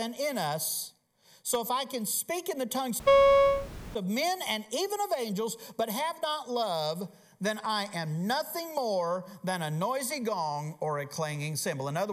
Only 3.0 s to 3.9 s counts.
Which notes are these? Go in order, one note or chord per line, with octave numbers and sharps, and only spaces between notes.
C#5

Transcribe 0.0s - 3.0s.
and in us. So if I can speak in the tongues